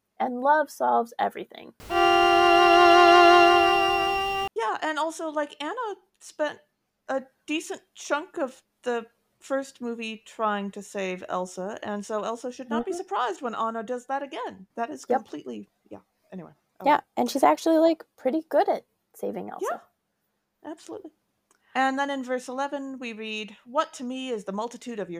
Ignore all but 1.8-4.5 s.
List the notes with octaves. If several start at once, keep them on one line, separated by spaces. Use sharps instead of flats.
F4 G4 F7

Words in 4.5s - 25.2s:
Yeah, and also like Anna spent a decent chunk of the first movie trying to save Elsa, and so Elsa should not be Mhm. surprised when Anna does that again. That is Yep. completely yeah. Anyway. oh, Yeah, and she's actually like pretty good at saving Elsa. Absolutely. And then in verse 11, we read, What to me is the multitude of your